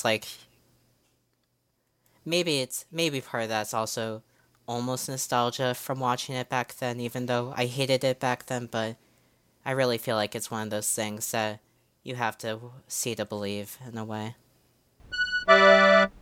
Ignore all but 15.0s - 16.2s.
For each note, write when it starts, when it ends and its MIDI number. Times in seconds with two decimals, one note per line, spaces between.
15.12 15.42 90
15.48 16.03 55
15.48 16.03 74
15.48 16.03 76
15.48 16.03 86
15.48 16.03 90